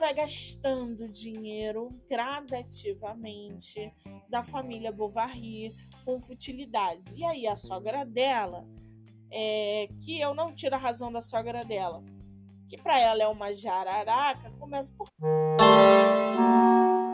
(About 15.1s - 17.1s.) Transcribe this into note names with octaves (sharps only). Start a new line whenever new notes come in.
D#3
G3 A3 A5 C6
A#3 F#4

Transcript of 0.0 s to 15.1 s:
vai gastando dinheiro gradativamente da família Bovary com futilidades. E aí a sogra dela é, que eu não tiro a razão da sogra dela, que para ela é uma jararaca, começa, por